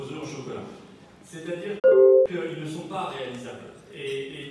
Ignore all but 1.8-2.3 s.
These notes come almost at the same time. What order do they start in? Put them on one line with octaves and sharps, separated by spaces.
C5 A4 G4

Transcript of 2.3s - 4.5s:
qu'ils ne sont pas réalisables. Et,